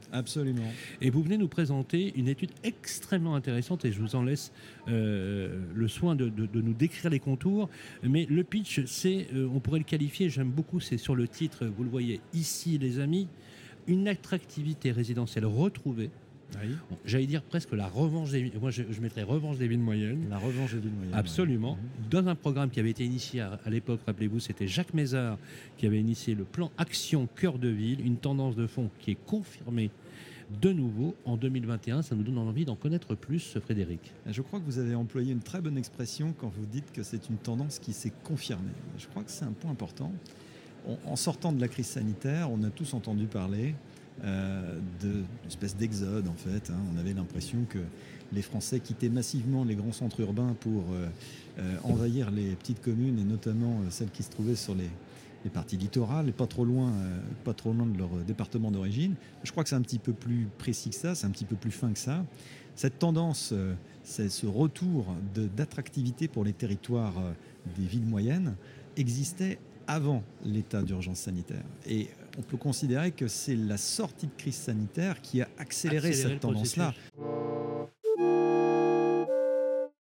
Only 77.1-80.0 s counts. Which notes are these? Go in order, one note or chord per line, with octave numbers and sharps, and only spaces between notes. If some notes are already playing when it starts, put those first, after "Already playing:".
A#2 D3
A4
D#3 A#3 F4 G#5
D4 C5